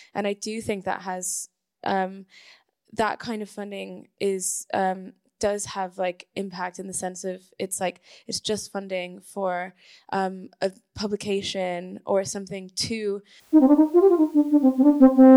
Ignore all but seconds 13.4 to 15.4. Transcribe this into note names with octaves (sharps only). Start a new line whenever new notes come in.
D#4
C4
D4
D#4
F4
G4
F4
D#4
D4
D4
C4
C4
D4
C4
C4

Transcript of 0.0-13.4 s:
and I do think that has um, that kind of funding is um, does have like impact in the sense of it's like it's just funding for um, a publication or something to